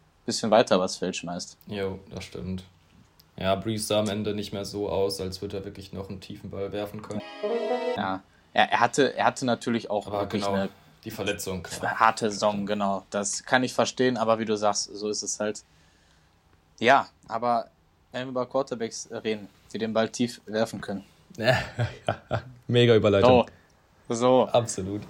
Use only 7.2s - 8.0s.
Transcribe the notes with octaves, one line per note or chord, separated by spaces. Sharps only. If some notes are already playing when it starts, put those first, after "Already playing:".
Already playing: C#4 E4 G#4 D#5
G#3
A#3 E4 A#4 E5
B3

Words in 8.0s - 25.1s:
Ja, er, er hatte, er hatte natürlich auch aber wirklich genau, eine die Verletzung. Harte Saison, genau. Das kann ich verstehen, aber wie du sagst, so ist es halt. Ja, aber wenn wir über Quarterbacks reden, die den Ball tief werfen können. Mega Überleitung. So, so. Absolut.